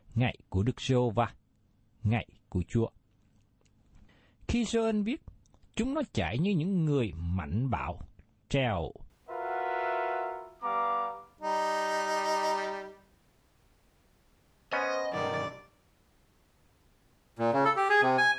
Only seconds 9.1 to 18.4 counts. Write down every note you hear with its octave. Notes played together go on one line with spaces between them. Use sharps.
F4 F#4 A#4 B4 E5 F#5
G3 B3 F5 A#5 D6
G3 D#4
B3 C#4 C5 D#5
B1 G2 D#3 D5
A#2
C#3
A4
G4
G#4
C3
G#5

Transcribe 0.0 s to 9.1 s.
ngày của Đức giê va ngày của Chúa. Khi Joel viết, chúng nó chạy như những người mạnh bạo, trèo